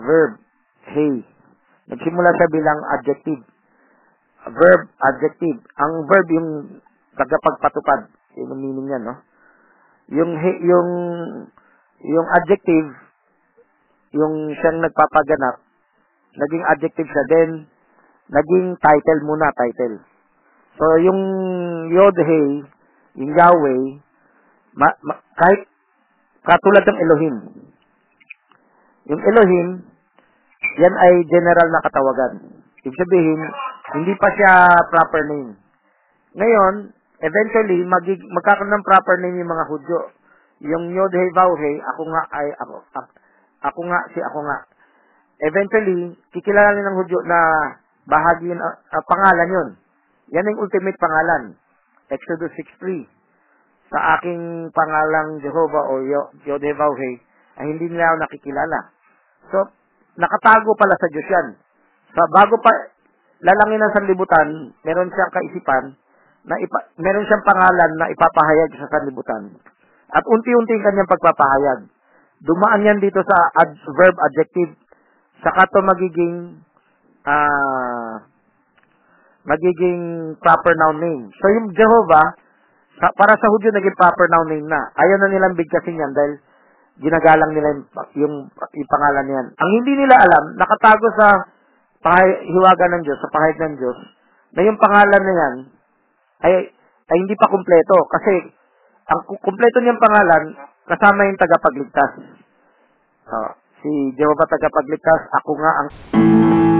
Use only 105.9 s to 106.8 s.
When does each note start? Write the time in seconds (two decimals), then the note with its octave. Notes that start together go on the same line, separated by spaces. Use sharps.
106.13 A2 E3
106.33 A3
106.42 A2
106.51 E3